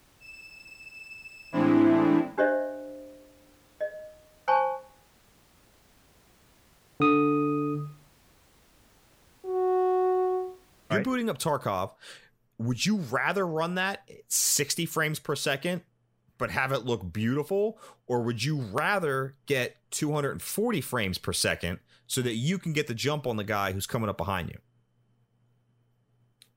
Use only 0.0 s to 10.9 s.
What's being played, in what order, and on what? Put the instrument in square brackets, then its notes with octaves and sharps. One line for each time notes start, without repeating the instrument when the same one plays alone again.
[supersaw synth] E7
A2 E3 G#3 C4 D4 E4
[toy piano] D4 G4 C5 C#5 D#5 E5
D#5
C5 C#5 G#5 A5 B5 C#6
[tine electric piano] D3 D#6
[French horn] F#4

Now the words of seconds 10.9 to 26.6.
you're booting up Tarkov, would you rather run that at 60 frames per second but have it look beautiful or would you rather get 240 frames per second so that you can get the jump on the guy who's coming up behind you?